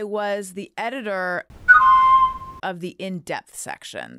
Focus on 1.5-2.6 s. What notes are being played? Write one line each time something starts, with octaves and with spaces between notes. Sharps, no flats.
F#6
D#6
C6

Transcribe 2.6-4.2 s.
of the in depth section.